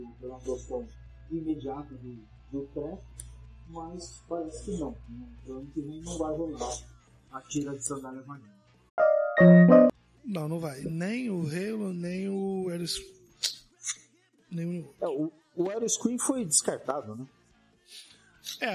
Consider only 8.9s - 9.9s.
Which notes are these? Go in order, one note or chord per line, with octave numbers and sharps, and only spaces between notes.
D5 D#5 F5
F3 C#5 D#5 A#6
B3 D4 C5 D5 D#5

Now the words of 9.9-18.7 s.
Não, não vai. Nem o Halo, nem o Nem o... É, o, o Aeros Queen foi descartado, né? É,